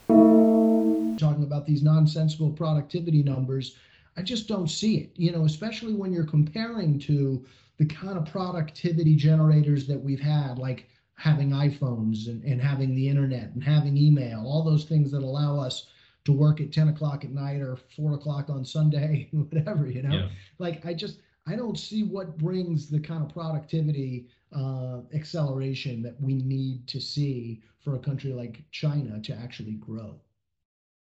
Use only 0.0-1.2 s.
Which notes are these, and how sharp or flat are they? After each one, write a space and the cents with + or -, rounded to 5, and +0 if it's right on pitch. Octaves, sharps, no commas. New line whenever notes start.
A3 +30 E4 -45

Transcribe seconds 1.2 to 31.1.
talking about these nonsensical productivity numbers I just don't see it, you know, especially when you're comparing to the kind of productivity generators that we've had, like having iPhones and, and having the internet and having email, all those things that allow us to work at 10 o'clock at night or four o'clock on Sunday, whatever, you know, yeah. like I just, I don't see what brings the kind of productivity uh, acceleration that we need to see for a country like China to actually grow.